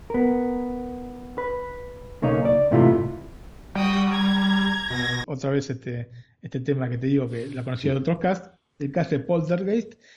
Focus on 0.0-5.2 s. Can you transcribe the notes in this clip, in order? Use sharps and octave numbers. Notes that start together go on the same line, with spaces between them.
B3 A#4
B4
B1 C#3 A#3 C#4 D#4
D5
G#2 C3 E3 A3 E4 F4
G3 F#4 G5 D#6
A#5 G#6
B2 G#6 A#6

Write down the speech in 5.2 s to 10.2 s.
otra vez este, este tema que te digo que la conocía de otros cast, del cast de Poltergeist,